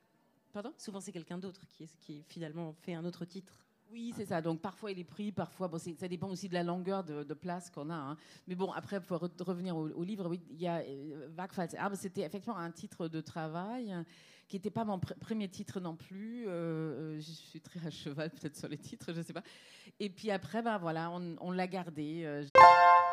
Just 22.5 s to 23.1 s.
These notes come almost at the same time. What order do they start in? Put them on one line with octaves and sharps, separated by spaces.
C5 C6 A5 F5